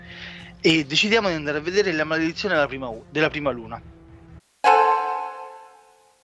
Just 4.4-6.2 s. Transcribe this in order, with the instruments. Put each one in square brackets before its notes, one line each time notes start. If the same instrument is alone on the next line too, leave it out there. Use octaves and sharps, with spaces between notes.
[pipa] A4 C5 F#5 G#5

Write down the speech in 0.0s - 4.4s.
e decidiamo di andare a vedere La maledizione della prima, della prima luna.